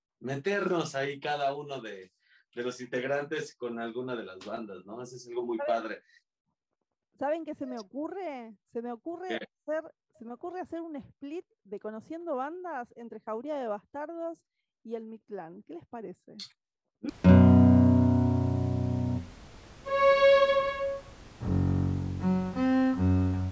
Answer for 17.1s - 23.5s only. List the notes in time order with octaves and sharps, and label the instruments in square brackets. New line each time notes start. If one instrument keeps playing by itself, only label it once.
[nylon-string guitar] F#2 B2
[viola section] C#5
[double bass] F#1
F#3
C4
F#2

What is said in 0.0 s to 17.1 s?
meternos ahí cada uno de, de los integrantes con alguna de las bandas, ¿no? Eso es algo muy padre. ¿Saben qué se me ocurre? Se me ocurre ¿Qué? hacer, se me ocurre hacer un split de conociendo bandas entre Jauría de Bastardos y el Mictlán. ¿Qué les parece?